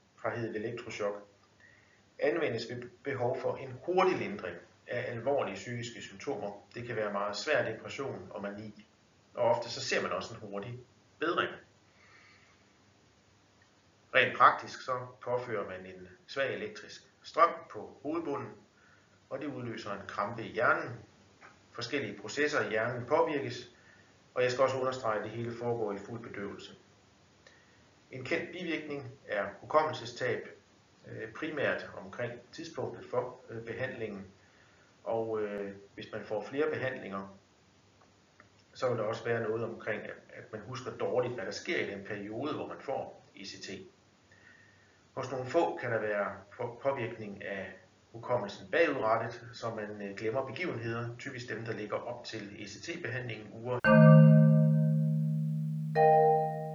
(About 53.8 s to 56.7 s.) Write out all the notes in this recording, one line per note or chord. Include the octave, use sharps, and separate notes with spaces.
D#3 A3 C5 D#5 A#5 D6
A#4 D#5 F5 G5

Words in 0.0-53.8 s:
har heddet elektroshock, anvendes ved behov for en hurtig lindring af alvorlige psykiske symptomer. Det kan være meget svær depression og mani, og ofte så ser man også en hurtig bedring. Rent praktisk så påfører man en svag elektrisk strøm på hovedbunden, og det udløser en krampe i hjernen. Forskellige processer i hjernen påvirkes, og jeg skal også understrege, at det hele foregår i fuld bedøvelse. En kendt bivirkning er hukommelsestab, øh, primært omkring tidspunktet for øh, behandlingen. Og øh, hvis man får flere behandlinger, så vil der også være noget omkring, at man husker dårligt, hvad der sker i den periode, hvor man får ECT. Hos nogle få kan der være påvirkning af hukommelsen bagudrettet, så man øh, glemmer begivenheder, typisk dem, der ligger op til ECT-behandlingen uger